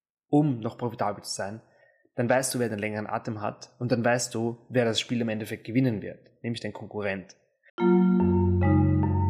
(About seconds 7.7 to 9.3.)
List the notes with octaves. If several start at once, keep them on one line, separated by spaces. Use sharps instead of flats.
F#3 A#3 F4
F#2
C#3 G#3 D#4
F#2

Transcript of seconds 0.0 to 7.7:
um noch profitabel zu sein, dann weißt du, wer den längeren Atem hat und dann weißt du, wer das Spiel im Endeffekt gewinnen wird, nämlich dein Konkurrent.